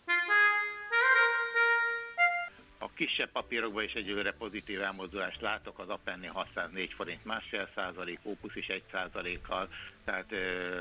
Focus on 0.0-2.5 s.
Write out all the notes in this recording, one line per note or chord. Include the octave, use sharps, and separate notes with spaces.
F4
G#4
A#4
C5
A#4
A#4
F5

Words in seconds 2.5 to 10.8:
A kisebb papírokban is egyőre pozitív elmozdulást látok, az Apenni 604 forint másfél százalék, Opus is 1 százalékkal, tehát